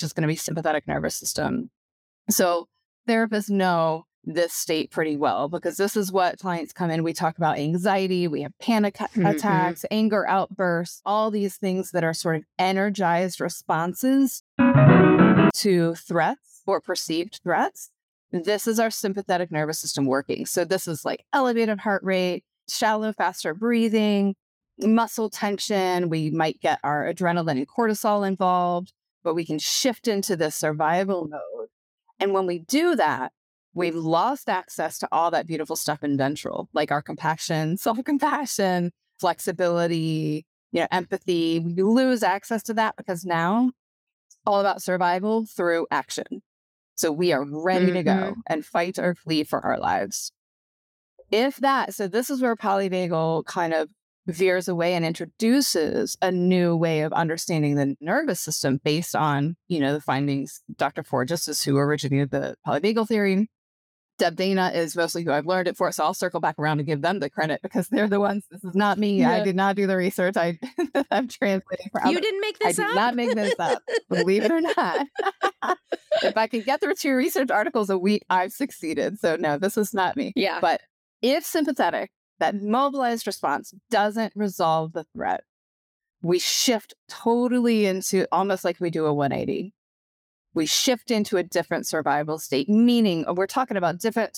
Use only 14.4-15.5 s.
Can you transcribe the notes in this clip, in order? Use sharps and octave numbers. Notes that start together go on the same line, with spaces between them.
B3 C#4
C#3 C#4 D#5
D3 F3 B3 F#4 B4 D5
D#4 F#4
F#3 A3 B3 C#4 E4
D#3 G3 G#3 E4